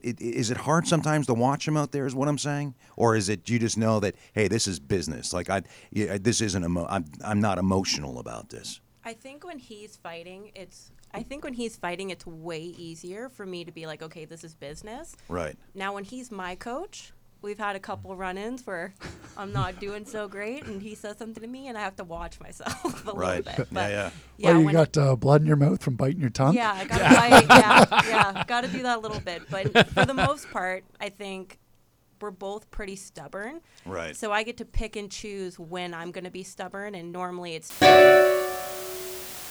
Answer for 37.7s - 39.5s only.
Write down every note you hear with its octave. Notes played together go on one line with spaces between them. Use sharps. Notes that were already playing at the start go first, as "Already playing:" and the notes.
F#4 C#5 D5 E5